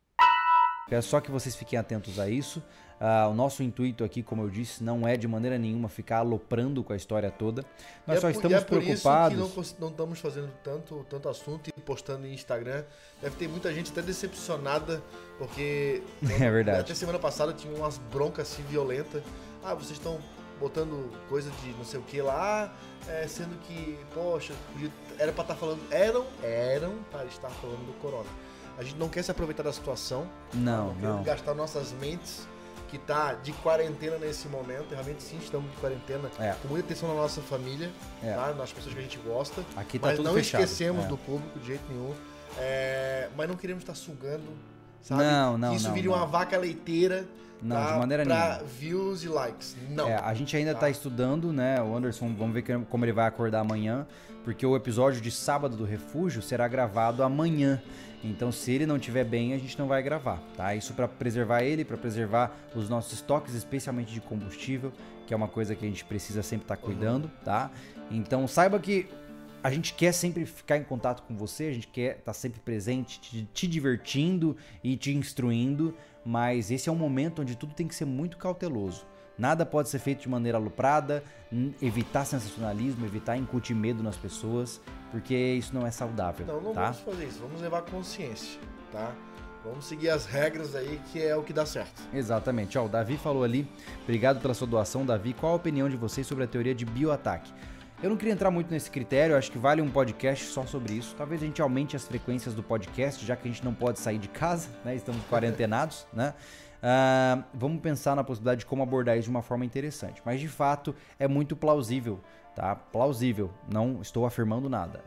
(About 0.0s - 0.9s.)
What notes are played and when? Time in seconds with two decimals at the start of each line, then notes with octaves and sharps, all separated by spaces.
0.19 A#5 B5 E6 F#6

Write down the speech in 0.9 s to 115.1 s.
Peço só que vocês fiquem atentos a isso. Ah, o nosso intuito aqui, como eu disse, não é de maneira nenhuma ficar aloprando com a história toda. Nós E só é por- estamos e é por preocupados. Isso que não, não estamos fazendo tanto, tanto assunto e postando em Instagram. Deve ter muita gente até decepcionada, porque. É verdade. Até semana passada tinha umas broncas assim violentas. Ah, vocês estão botando coisa de não sei o que lá, é, sendo que, poxa, podia- era pra estar falando. Eram, eram para estar falando do corona. A gente não quer se aproveitar da situação. Não, não. gastar nossas mentes que tá de quarentena nesse momento. Realmente sim, estamos de quarentena É. com muita atenção na nossa família, É. tá? nas pessoas que a gente gosta. Aqui tá mas tudo não fechado. esquecemos É. do público de jeito nenhum. É, mas não queremos estar sugando, sabe? Não, não, Que isso não, vire não. uma vaca leiteira Não, tá? de maneira pra nenhuma. views e likes. Não. É, a gente ainda Tá. tá estudando, né? O Anderson, vamos ver como ele vai acordar amanhã, porque o episódio de sábado do refúgio será gravado amanhã. Então, se ele não estiver bem, a gente não vai gravar, tá? Isso para preservar ele, para preservar os nossos estoques, especialmente de combustível, que é uma coisa que a gente precisa sempre estar cuidando, tá? Então, saiba que a gente quer sempre ficar em contato com você, a gente quer estar sempre presente, te, te divertindo e te instruindo, mas esse é um momento onde tudo tem que ser muito cauteloso. Nada pode ser feito de maneira aloprada, evitar sensacionalismo, evitar incutir medo nas pessoas, porque isso não é saudável, Não, não tá? vamos fazer isso. Vamos levar consciência, tá? Vamos seguir as regras aí, que é o que dá certo. Exatamente. Ó, o Davi falou ali, obrigado pela sua doação, Davi. Qual a opinião de vocês sobre a teoria de bioataque? Eu não queria entrar muito nesse critério, acho que vale um podcast só sobre isso. Talvez a gente aumente as frequências do podcast, já que a gente não pode sair de casa, né? Estamos quarentenados, né? Ah, vamos pensar na possibilidade de como abordar isso de uma forma interessante. Mas de fato é muito plausível, tá? Plausível. Não estou afirmando nada.